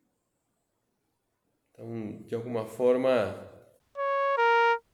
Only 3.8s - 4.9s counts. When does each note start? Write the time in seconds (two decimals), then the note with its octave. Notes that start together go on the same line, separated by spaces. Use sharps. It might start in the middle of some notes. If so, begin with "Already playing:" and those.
3.98 C#5
4.37 A#4